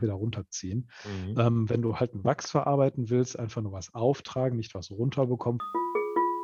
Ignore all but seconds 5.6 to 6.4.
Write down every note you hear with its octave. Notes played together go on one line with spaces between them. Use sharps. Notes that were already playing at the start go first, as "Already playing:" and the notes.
Already playing: D#6
F4
G#4
F4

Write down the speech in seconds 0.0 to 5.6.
wieder runterziehen. Mhm. Ähm, wenn du halt einen Wachs verarbeiten willst, einfach nur was auftragen, nicht was runterbekommen